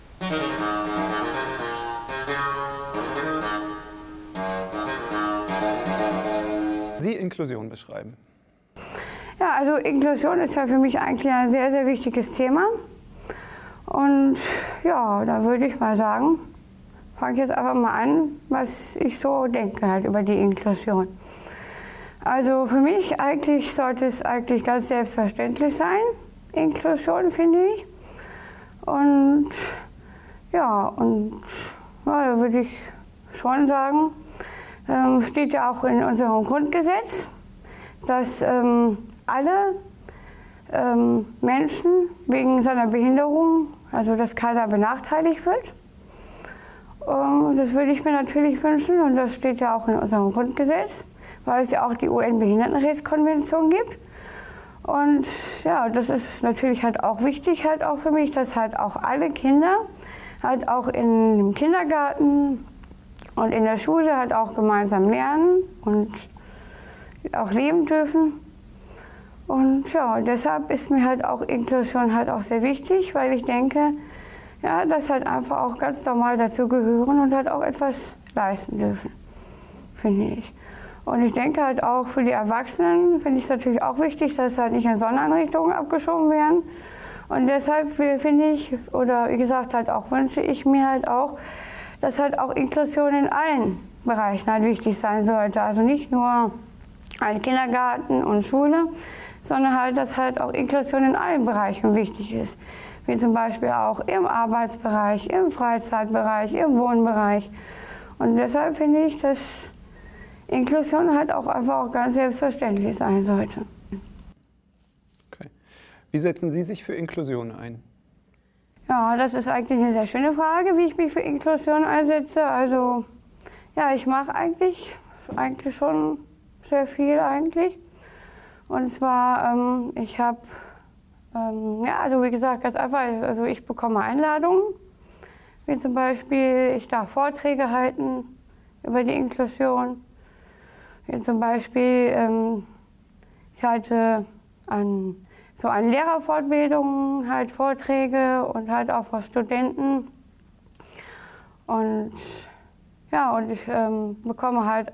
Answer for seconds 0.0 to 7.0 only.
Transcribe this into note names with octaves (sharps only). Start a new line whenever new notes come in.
F#3
D#3
C#3
C3
G#2
G#2
F#2
G#2
A#2
C3
C3
A#2
C3
C#3
G#2
A#2
C3
C#3
D#3
G#2
F#2
G#2
C3
A#2
G#2
F#2
G#2
A#2
F#2
G#2
F#2
G#2